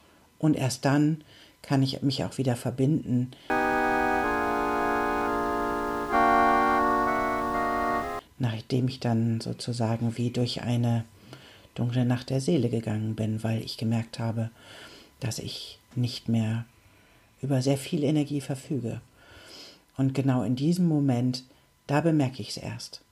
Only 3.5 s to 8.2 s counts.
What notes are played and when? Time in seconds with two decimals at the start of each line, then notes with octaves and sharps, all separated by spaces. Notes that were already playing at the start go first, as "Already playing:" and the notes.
Already playing: B3 D#4 G4 F#5 G#5
4.22 A#3 D4 F4 G#4
6.12 A#3 D4 F#4 F5 G5
7.07 E5 F#5
7.54 D#5 F5
8.01 C4 F4 G#4